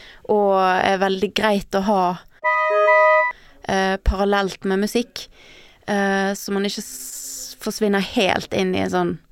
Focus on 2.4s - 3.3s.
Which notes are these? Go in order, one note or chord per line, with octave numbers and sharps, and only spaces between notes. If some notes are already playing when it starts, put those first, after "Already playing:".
D#5 B5
G#4
B5